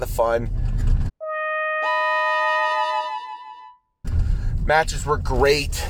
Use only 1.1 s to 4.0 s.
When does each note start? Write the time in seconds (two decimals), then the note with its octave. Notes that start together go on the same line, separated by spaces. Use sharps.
1.22 D#5
1.82 A5 B5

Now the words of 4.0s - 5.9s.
Matches were great,